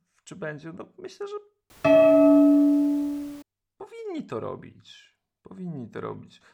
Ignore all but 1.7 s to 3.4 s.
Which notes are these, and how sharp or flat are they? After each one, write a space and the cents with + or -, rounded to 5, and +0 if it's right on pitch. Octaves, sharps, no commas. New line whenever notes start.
D4 -30 E5 -40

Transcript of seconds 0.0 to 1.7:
czy będzie? No, myślę, że